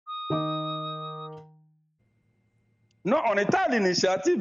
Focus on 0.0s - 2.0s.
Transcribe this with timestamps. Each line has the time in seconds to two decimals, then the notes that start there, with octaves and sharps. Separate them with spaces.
0.07 D#6
0.30 D#3 D#4 D6